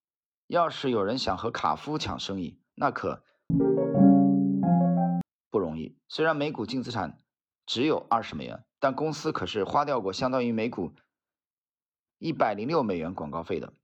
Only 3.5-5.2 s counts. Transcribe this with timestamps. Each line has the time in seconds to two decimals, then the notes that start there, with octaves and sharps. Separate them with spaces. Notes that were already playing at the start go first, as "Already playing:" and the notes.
Already playing: C#3 E3 A#3 C#4
3.60 G4 A#4
3.77 A#4 C#5
3.94 C#3 G3 C#4 C#5 F5
4.63 F3 C4 F5 G#5
4.80 C#5 F5
4.97 E5 G5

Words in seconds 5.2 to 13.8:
不容易。虽然每股净资产只有二十美元，但公司可是花掉过相当于每股一百零六美元广告费的。